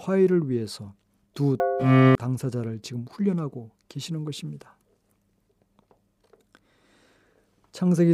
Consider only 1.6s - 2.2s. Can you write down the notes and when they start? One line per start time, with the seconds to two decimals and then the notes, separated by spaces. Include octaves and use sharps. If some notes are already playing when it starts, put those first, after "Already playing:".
Already playing: G4 C5 F5
1.82 C3